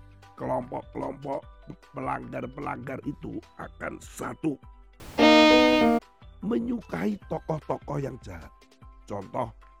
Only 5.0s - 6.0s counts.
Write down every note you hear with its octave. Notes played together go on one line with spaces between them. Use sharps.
A#3 D#4
B3
A#3